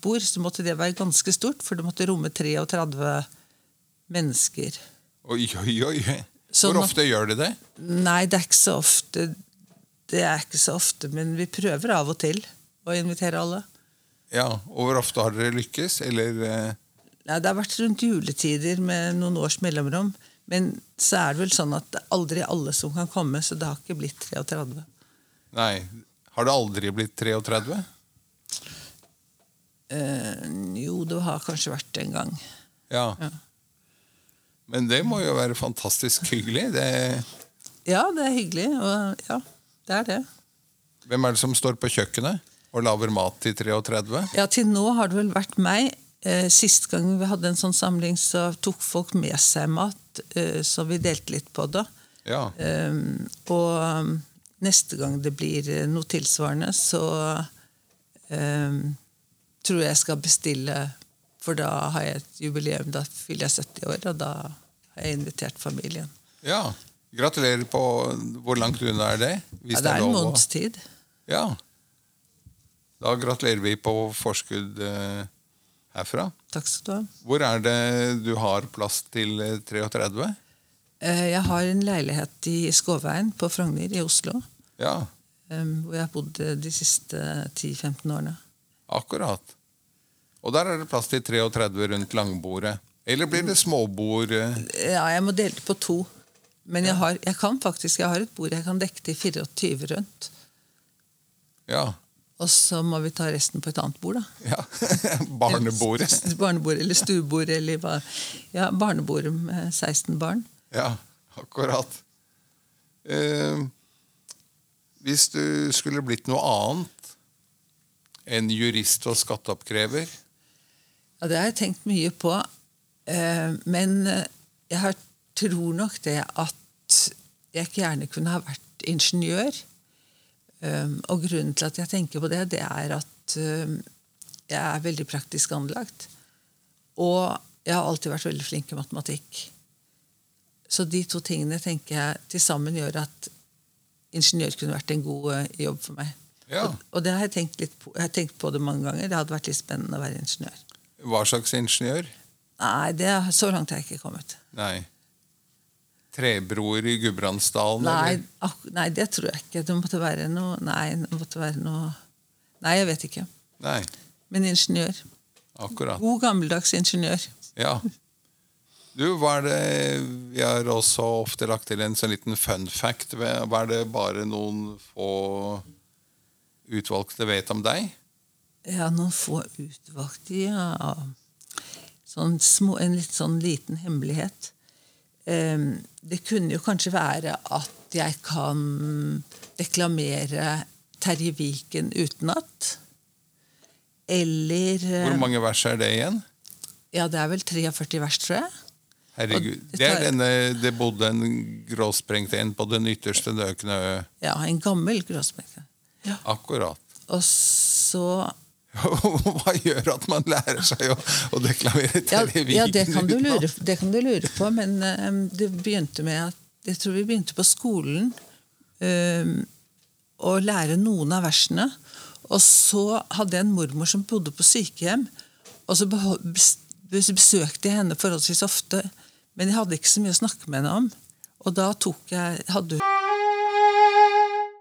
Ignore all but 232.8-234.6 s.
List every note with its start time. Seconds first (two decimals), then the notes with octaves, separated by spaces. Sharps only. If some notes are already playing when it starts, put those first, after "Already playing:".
Already playing: G4
233.08 G#4
233.48 G#4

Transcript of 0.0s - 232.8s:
bord, så måtte det være ganske stort, for det måtte romme 33 mennesker. Oi, oi, oi. Sånn Hvor at- ofte gjør de det? Nei, det er ikke så ofte. Det er ikke så ofte, men vi prøver av og til å invitere alle. Ja, Og hvor ofte har dere lykkes? Eller eh, Nei, det har vært rundt juletider med noen års mellomrom. Men så er det vel sånn at det er aldri alle som kan komme, så det har ikke blitt 33. Nei. Har det aldri blitt 33? Eh, jo, det har kanskje vært det en gang. Ja. Ja. Men det må jo være fantastisk hyggelig. Det, Ja, det er hyggelig. Og ja, det er det. hvem er det som står på kjøkkenet og lager mat til 33? Ja, til nå har det vel vært meg. Eh, Sist gang vi hadde en sånn samling, så tok folk med seg mat, eh, så vi delte litt på det. Ja. Eh, og um, neste gang det blir eh, noe tilsvarende, så um, tror jeg jeg skal bestille For da har jeg et jubileum. Da fyller jeg 70 år, og da har jeg invitert familien. ja. Gratulerer på Hvor langt unna er det? Hvis Ja, det er en måneds tid. Ja. Da gratulerer vi på forskudd eh, herfra. Takk skal du ha. Hvor er det du har plass til eh, 33? Eh, Jeg har en leilighet i Skåveien på Frogner i Oslo. Ja, eh, Hvor jeg har bodd de siste 10-15 årene. akkurat. Og der er det plass til 33 rundt langbordet. Eller blir det småbord? eh? Ja, jeg må dele det på to. Men jeg, har, jeg kan faktisk, jeg har et bord jeg kan dekke til 24 rundt. Ja. Og så må vi ta resten på et annet bord, da. ja. Barnebordet. Barnebord eller stuebord eller hva. Ja, barnebordet med 16 barn. Ja, akkurat. Eh, hvis du skulle blitt noe annet enn jurist og skatteoppkrever Ja, det har jeg tenkt mye på. Eh, Men jeg har, tror nok det at jeg ikke gjerne kunne ha vært ingeniør. Um, Og grunnen til at jeg tenker på det, det er at um, jeg er veldig praktisk anlagt. Og jeg har alltid vært veldig flink i matematikk. Så de to tingene tenker jeg til sammen gjør at ingeniør kunne vært en god eh, jobb for meg. Ja. Og, og det har jeg tenkt litt på. Jeg har tenkt på det mange ganger. Det hadde vært litt spennende å være ingeniør. Hva slags ingeniør? Nei, det, så langt har jeg ikke kommet. Nei. Trebroer i Gudbrandsdalen? Nei, ak nei, det tror jeg ikke. Det måtte være noe Nei, det måtte være noe Nei, jeg vet ikke. Nei, Men ingeniør. akkurat. God gammeldags ingeniør. Ja. Du, hva er det Vi har også ofte lagt til en sånn liten fun fact. Hva er det bare noen få utvalgte vet om deg? Ja, noen få utvalgte, ja. Sånn små, en litt sånn liten hemmelighet. Ehm, det kunne jo kanskje være at jeg kan deklamere Terje Viken utenat. Eller eh, Hvor mange vers er det igjen? Ja, det er vel 43 vers, tror jeg. Herregud. Det er denne Det bodde en gråsprengt en på den ytterste nøkne ø. Ja, en gammel gråspekke. Ja. Akkurat. Og så Hva gjør at man lærer seg å, å deklamere ja, ja, det kan, lure, det kan du lure på, men um, det begynte med at Jeg tror vi begynte på skolen um, å lære noen av versene. Og så hadde jeg en mormor som bodde på sykehjem. Og så besøkte jeg henne forholdsvis ofte, men jeg hadde ikke så mye å snakke med henne om. Og da tok jeg, hadde